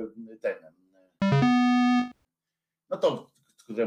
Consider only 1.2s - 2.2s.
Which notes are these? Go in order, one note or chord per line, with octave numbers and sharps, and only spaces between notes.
G3
C#3
B3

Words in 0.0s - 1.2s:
ten,